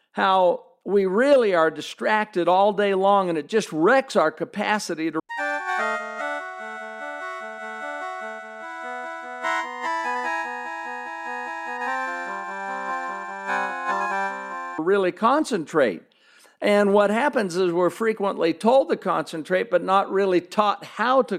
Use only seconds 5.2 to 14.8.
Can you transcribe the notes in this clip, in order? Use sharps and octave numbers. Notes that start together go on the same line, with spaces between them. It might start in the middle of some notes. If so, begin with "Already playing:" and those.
A#5
D4 G5 A5
F#4
F#5
A3 D#5 F5
A3
D4 E5 F#5
F#4
A3
A3
D4
F#4
A3
A3
D4
F#4
A3
A3
E4
B3
E4
B3
E4 A#5 C6
B3
E4 A5 B5
B3 G#5
A5
E4 G#5 A#5
B3
E4
B3
E4
B3
E4
B3
G#5
C4 G5 A5
F4
G3
G3
C4
F4
G3
G3
C4 F#5 G#5
F4
G3 A5
G#5
G3 G5 A5
C4
F4